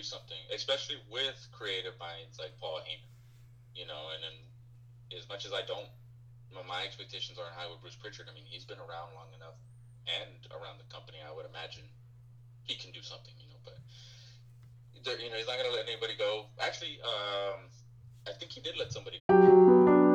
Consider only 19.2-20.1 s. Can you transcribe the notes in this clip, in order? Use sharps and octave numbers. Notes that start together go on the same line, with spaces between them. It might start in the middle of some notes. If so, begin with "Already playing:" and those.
F#3 G4 G5
F#3
B3
D4